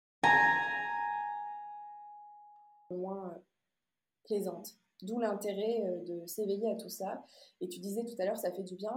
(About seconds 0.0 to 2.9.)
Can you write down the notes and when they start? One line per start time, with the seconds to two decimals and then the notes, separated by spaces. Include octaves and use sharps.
0.23 G#5 A#5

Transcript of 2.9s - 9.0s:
moins euh, plaisante. D'où l'intérêt de s'éveiller à tout ça. Et tu disais tout à l'heure, ça fait du bien.